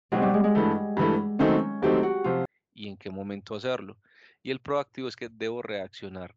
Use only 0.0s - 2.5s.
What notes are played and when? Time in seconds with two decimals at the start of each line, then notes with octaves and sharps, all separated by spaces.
0.12 B2 F#3 G#3 C4 D#4 G4
0.22 G3
0.34 G#3
0.44 G#3
0.55 G2 E3 A3
0.97 G2 E3 A3
1.39 D#3 F#3 A3 C4 C#4 D#4
1.82 D#3 F#3 A3 C4 D#4 G4
2.03 F#4
2.24 C3 F3 F4